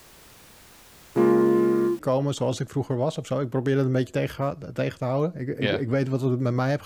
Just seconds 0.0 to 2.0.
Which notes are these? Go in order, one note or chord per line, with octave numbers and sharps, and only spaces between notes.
C#3 G#3 A#3 F4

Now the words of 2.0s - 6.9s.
komen zoals ik vroeger was of zo. Ik probeer dat een beetje tegen, tegen te houden. Ik, ik, weet wat het met mij heeft